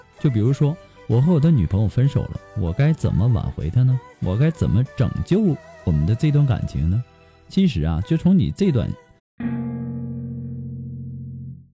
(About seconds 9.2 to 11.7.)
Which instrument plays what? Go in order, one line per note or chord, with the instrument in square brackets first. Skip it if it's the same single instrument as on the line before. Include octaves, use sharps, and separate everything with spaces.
[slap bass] F1 A#3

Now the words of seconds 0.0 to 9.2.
就比如说，我和我的女朋友分手了，我该怎么挽回她呢？我该怎么拯救我们的这段感情呢？其实啊，就从你这段